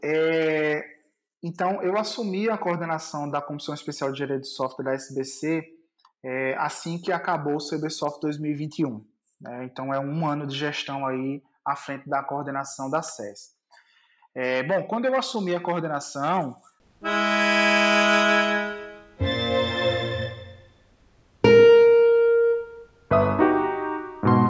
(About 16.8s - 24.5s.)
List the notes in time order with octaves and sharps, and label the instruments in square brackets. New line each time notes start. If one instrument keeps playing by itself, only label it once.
[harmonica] G#3 E4
[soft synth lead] F#2 [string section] A#2 C5 A6
[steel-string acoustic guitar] A#4
[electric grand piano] G1 B4 E5 D#6
D#4 F#4 G4
G#2 B2 C6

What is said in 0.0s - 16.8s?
é... então eu assumi a coordenação da Comissão Especial de Engenharia de Software da SBC é, assim que acabou o CBSoft 2021. Né? Então é um ano de gestão aí à frente da coordenação da SES. É, bom, quando eu assumi a coordenação,